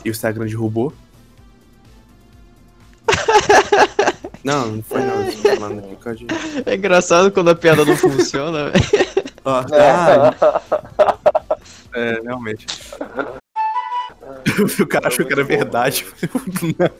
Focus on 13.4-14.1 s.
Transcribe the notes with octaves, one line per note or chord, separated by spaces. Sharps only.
A5
B5
B5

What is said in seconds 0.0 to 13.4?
e o Instagram derrubou. Não, não foi não. É engraçado quando a piada não funciona, velho. Ah, é, realmente.